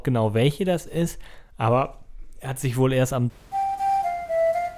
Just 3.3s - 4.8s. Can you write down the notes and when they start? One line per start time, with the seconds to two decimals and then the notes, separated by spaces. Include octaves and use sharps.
3.52 G5
3.78 G5
4.04 F5
4.28 E5
4.54 F5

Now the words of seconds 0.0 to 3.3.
genau, welche das ist. Aber er hat sich wohl erst am